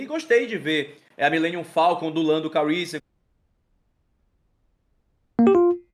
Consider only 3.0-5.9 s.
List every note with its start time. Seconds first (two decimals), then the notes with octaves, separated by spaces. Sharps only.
5.39 A#3
5.47 G4
5.55 F4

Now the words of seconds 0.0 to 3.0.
e gostei de ver. É a Millennium Falcon do Lando Calrissian